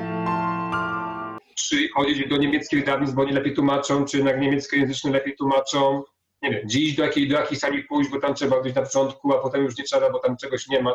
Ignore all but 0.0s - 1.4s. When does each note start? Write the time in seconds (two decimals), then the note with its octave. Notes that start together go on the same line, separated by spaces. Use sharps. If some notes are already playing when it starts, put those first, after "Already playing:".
Already playing: A2 F3 A3 F5 A5
0.26 A5 C6
0.72 D6 F6